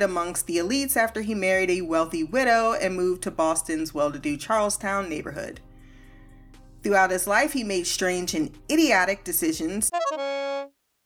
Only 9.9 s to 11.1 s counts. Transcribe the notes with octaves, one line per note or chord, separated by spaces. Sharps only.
F4
E5
C#5
D#4
C#4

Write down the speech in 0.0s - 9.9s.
amongst the elites after he married a wealthy widow and moved to Boston's well to do Charlestown neighborhood. Throughout his life, he made strange and idiotic decisions